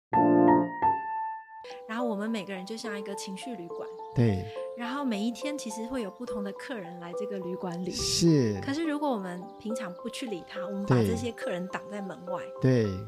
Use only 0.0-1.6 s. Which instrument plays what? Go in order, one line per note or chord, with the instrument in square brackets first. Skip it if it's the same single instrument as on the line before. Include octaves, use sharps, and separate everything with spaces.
[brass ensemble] A#2 F3 A3 D4 F4 [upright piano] A5
[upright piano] A#5
A5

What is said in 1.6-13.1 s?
然后我们每个人就像一个情绪旅馆，对，然后每一天其实会有不同的客人来这个旅馆里，是。可是如果我们平常不去理他，我们把这些客人挡在门外，对，